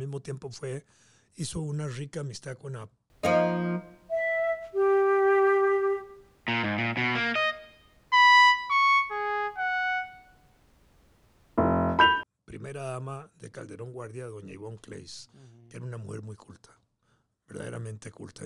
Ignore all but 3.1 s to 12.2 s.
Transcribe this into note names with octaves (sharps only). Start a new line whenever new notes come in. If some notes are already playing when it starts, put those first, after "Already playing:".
F3 A#3 D#4
E5
G4
A#2
G#2
A#2
B2
A#3
D#5
B5
C#6
G#4
F#5
F1
B5 G6 F7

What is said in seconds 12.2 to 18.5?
primera dama de Calderón Guardia, doña Ivonne Clays, que era una mujer muy culta, verdaderamente culta.